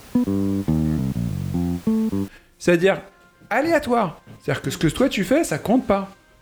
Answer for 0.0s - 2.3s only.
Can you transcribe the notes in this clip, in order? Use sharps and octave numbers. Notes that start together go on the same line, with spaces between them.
B3
G2
D#2
C2
A#1
F#1
F2
A3
G2